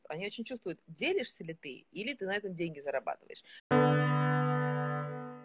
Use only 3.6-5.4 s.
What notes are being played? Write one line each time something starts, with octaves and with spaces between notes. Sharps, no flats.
D3 B3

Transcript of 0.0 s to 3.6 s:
Они очень чувствуют, делишься ли ты, или ты на этом деньги зарабатываешь.